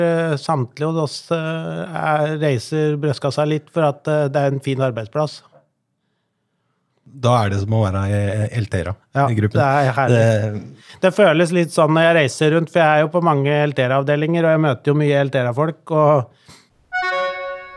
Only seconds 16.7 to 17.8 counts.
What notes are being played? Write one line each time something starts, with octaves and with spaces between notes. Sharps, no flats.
F#5
F#4
C#5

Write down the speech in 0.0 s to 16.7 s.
uh, samtlige av oss uh, reiser brystkassa litt for at det er en fin arbeidsplass. Da er det som å være i Eltera ja, i gruppen. Det er herlig. Det, det, føles litt sånn når jeg reiser rundt, for jeg er jo på mange Eltera-avdelinger, og jeg møter jo mye Eltera-folk. og